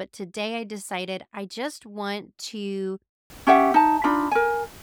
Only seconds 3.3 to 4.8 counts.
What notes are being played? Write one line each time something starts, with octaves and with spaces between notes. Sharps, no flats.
C#4 G4 E5 F#5
D#4 A5
D4 D#4 F4 B5
A#4 G#5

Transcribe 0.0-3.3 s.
But today I decided I just want to